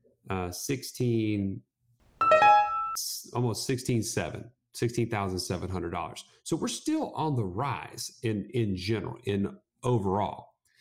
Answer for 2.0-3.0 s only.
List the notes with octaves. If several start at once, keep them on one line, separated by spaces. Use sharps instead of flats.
E6
D#5
G#5